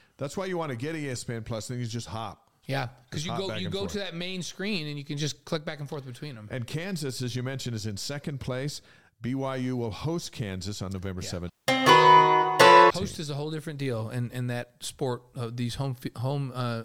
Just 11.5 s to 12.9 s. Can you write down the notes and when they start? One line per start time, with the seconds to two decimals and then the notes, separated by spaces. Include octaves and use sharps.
11.68 C4
11.86 D#3 F#4 B4
12.59 F3 A4 B4 C#5